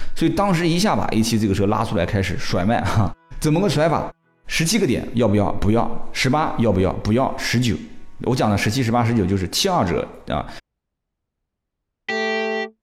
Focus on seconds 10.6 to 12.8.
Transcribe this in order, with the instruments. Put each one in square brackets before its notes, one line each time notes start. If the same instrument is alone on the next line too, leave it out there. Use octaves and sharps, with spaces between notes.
[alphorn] A3 [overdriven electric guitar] G4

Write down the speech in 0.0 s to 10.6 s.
所以当时一下把 A7 这个车拉出来开始甩卖哈，怎么个甩法？十七个点要不要？不要。十八要不要？不要。十九。我讲的十七、十八、十九就是七二折啊，